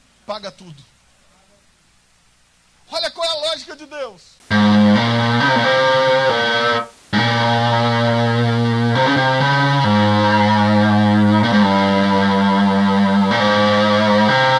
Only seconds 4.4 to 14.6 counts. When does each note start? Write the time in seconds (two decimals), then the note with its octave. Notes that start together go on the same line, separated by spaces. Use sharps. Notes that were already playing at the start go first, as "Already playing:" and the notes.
4.51 G#2
4.95 A#2
5.40 C#3
5.48 C3
5.55 A#2
5.64 C3
6.29 A#2
7.13 G#2
7.18 A#2
8.95 C3
9.06 C#3
9.16 C3
9.40 C#3
9.84 G#2
11.43 A#2
11.53 G#2
11.62 G2
13.31 A#2
13.40 G#2
14.28 C3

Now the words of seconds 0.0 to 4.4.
paga tudo. Olha qual é a lógica de Deus: